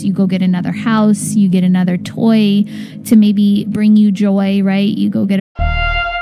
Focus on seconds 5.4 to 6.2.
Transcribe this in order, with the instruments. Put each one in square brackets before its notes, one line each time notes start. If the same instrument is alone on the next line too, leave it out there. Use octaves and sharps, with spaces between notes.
[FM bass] D#1 [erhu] F5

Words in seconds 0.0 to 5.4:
You go get another house, you get another toy to maybe bring you joy, right? You go get